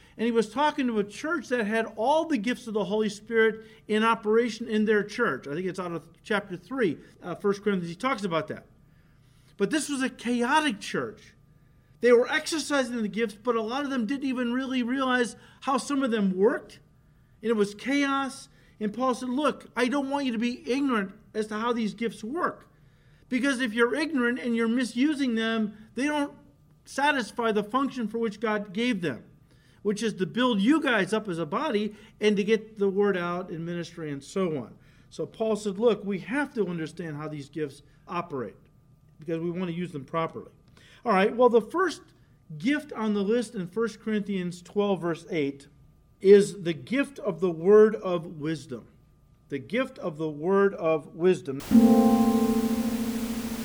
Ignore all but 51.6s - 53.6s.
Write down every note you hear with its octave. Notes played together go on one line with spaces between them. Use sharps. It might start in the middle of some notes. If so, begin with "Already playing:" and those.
A3 A#3 C4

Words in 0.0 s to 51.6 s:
And he was talking to a church that had all the gifts of the Holy Spirit in operation in their church. I think it's out of chapter 3, uh, 1 Corinthians. He talks about that. But this was a chaotic church. They were exercising the gifts, but a lot of them didn't even really realize how some of them worked. And it was chaos. And Paul said, Look, I don't want you to be ignorant as to how these gifts work. Because if you're ignorant and you're misusing them, they don't satisfy the function for which God gave them which is to build you guys up as a body and to get the word out in ministry and so on. So Paul said, look, we have to understand how these gifts operate because we want to use them properly. All right, well, the first gift on the list in 1 Corinthians 12, verse 8, is the gift of the word of wisdom. The gift of the word of wisdom.